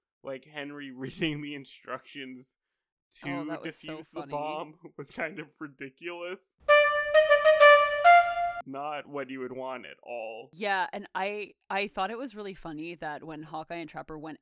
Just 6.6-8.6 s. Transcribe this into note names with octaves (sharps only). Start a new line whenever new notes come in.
D5
D#5
D5
D#5
D5
F5